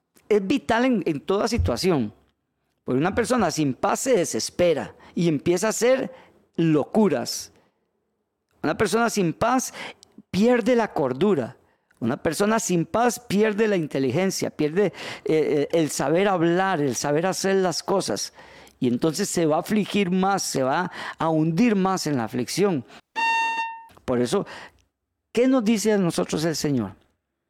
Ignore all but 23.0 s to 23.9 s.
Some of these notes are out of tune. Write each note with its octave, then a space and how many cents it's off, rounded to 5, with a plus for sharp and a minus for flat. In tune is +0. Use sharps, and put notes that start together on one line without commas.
A#5 -40